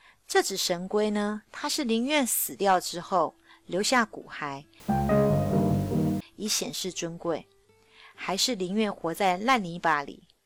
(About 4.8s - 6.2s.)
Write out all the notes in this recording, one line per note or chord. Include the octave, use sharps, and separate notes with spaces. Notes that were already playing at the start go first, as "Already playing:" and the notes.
C#2 G5
C#3 G#3 D#5
G1
G2 D#3 G3 A#3
G1
G2 D#3 G3 A#3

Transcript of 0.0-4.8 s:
这只神龟呢？它是宁愿死掉之后留下骨骸